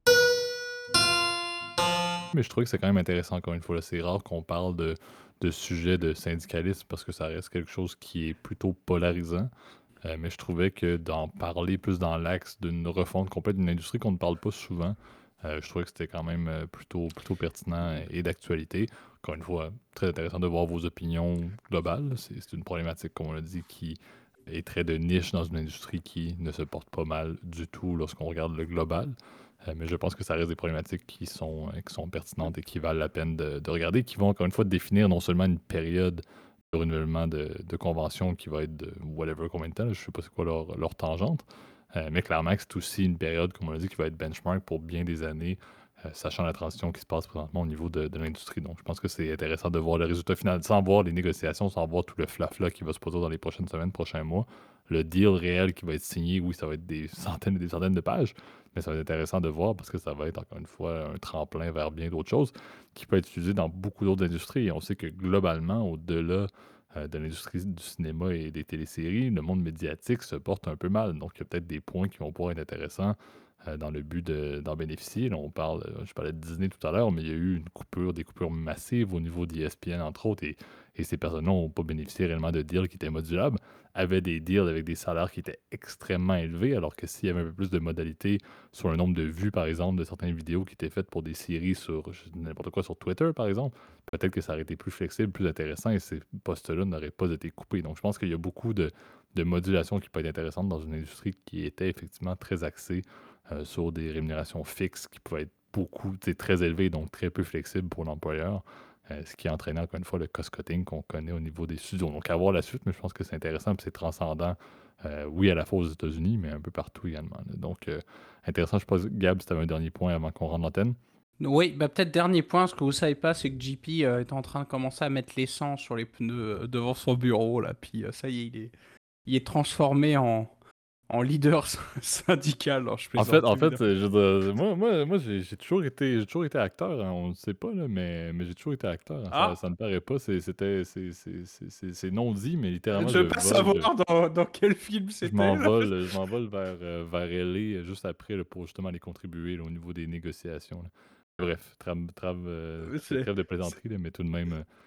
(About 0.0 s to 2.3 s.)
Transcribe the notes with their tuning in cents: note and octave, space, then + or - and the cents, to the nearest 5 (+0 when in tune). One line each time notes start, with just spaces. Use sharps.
B4 -25
F4 -15
F3 +0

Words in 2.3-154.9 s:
Mais je trouve que c'est quand même intéressant, encore une fois. C'est rare qu'on parle de de sujet de syndicalisme parce que ça reste quelque chose qui est plutôt polarisant. Euh, mais je trouvais que d'en parler plus dans l'axe d'une refonte complète d'une industrie qu'on ne parle pas souvent, euh, je trouvais que c'était quand même euh, plutôt, plutôt pertinent et d'actualité. Encore une fois, très intéressant de voir vos opinions globales. C'est une problématique, comme on l'a dit, qui est très de niche dans une industrie qui ne se porte pas mal du tout lorsqu'on regarde le global. Euh, mais je pense que ça reste des problématiques qui sont, qui sont pertinentes et qui valent la peine de, regarder, qui vont encore une fois définir non seulement une période de renouvellement de, de convention qui va être de whatever combien de temps, je ne sais pas c'est quoi leur, leur tangente, euh, mais clairement c'est aussi une période, comme on l'a dit, qui va être benchmark pour bien des années, euh, sachant la transition qui se passe présentement au niveau de, l'industrie. Donc je pense que c'est intéressant de voir le résultat final, sans voir les négociations, sans voir tout le flafla qui va se produire dans les prochaines semaines, prochains mois. Le deal réel qui va être signé, oui, ça va être des centaines et des centaines de pages, mais ça va être intéressant de voir parce que ça va être encore une fois un tremplin vers bien d'autres choses qui peut être utilisé dans beaucoup d'autres industries. Et on sait que globalement, au-delà euh, de l'industrie du cinéma et des téléséries, le monde médiatique se porte un peu mal. Donc, il y a peut-être des points qui vont pouvoir être intéressants euh, dans le but d'en bénéficier. on parle, euh, je parlais de Disney tout à l'heure, mais il y a eu une coupure, des coupures massives au niveau d'ESPN, entre autres, ces personnes-là n'ont pas bénéficié réellement de deals qui étaient modulables, avaient des deals avec des salaires qui étaient extrêmement élevés, alors que s'il y avait un peu plus de modalités sur le nombre de vues, par exemple, de certaines vidéos qui étaient faites pour des séries sur n'importe quoi sur Twitter, par exemple, peut-être que ça aurait été plus flexible, plus intéressant, et ces postes-là n'auraient pas été coupés. Donc, je pense qu'il y a beaucoup de, de modulation qui peut être intéressante dans une industrie qui était effectivement très axée euh, sur des rémunérations fixes qui pouvaient être beaucoup, très élevées, donc très peu flexibles pour l'employeur. Euh, ce qui entraînait encore une fois le cost-cutting qu'on connaît au niveau des studios. Donc, à voir la suite, mais je pense que c'est intéressant et c'est transcendant, euh, oui, à la fois aux États-Unis, mais un peu partout également. Donc, intéressant. Je pense, Gab, si tu avais un dernier point avant qu'on rentre l'antenne. Oui, bah peut-être dernier point, ce que vous savez pas, c'est que JP est en train de commencer à mettre l'essence sur les pneus devant son bureau, là, puis ça y est, il est, il est transformé en, en leader syndical. Alors je en fait, en fait je, moi, moi, moi j'ai toujours été, j'ai toujours été acteur. Hein, on ne sait pas là, mais, mais j'ai toujours été acteur. Hein, ah. ça, ne paraît pas. C'était, c'est non dit, mais littéralement. Je veux pas savoir dans, dans, quel film c'était. Je m'envole, je m'envole vers euh, vers LA juste après pour justement aller contribuer au niveau des négociations. Bref, euh, trêve de plaisanterie, mais tout de même.